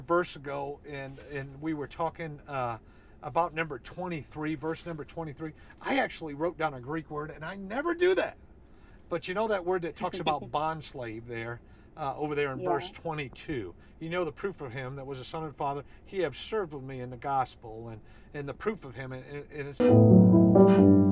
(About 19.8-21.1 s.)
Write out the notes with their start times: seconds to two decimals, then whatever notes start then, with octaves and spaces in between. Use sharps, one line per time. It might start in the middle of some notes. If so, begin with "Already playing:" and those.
Already playing: B3 D#4
19.88 A2
20.10 F#3
20.32 E4
20.55 G3
20.78 G2